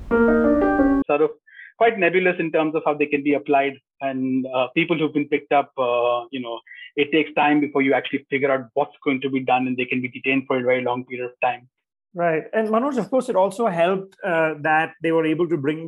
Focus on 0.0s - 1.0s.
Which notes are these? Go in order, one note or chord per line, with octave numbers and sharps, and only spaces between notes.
A#3
D#4
D4
G4
C#4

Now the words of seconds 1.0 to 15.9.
sort of quite nebulous in terms of how they can be applied. And uh, people who've been picked up, uh, you know, it takes time before you actually figure out what's going to be done, and they can be detained for a very long period of time. Right, and Manoj, of course, it also helped uh, that they were able to bring